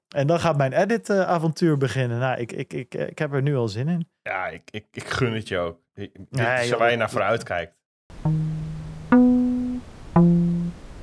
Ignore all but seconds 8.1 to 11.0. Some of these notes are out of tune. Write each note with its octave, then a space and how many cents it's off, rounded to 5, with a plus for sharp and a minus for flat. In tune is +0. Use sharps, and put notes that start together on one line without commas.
D#3 +10
B3 +10
F3 -25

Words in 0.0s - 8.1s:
En dan gaat mijn edit-avontuur beginnen. Nou, ik, ik, ik, ik heb er nu al zin in. Ja, ik, ik, ik gun het je ook. Dit Nee, is waar je naar vooruit kijkt.